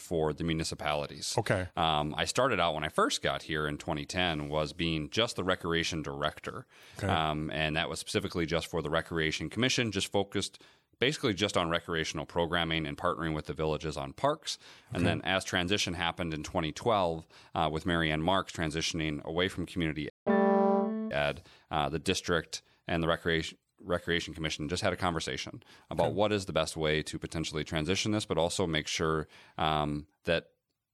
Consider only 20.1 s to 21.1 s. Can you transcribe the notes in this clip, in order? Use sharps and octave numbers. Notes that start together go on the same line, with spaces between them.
G3 A3 A6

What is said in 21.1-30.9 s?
ed, uh, the district and the recreation Recreation Commission just had a conversation about okay. what is the best way to potentially transition this, but also make sure um, that,